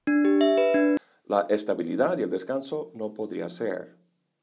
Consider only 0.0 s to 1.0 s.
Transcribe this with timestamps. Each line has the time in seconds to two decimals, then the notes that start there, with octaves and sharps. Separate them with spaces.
0.07 D4
0.25 G4
0.41 E5
0.58 B4
0.74 D4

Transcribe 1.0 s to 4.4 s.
La estabilidad y el descanso no podría ser.